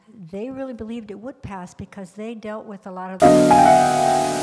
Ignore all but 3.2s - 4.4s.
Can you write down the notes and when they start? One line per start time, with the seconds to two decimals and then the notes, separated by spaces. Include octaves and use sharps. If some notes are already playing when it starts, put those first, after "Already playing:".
3.22 D3 F#3 B3 D4 D#5 F5
3.51 G#5
3.58 G5
3.65 E5 F#5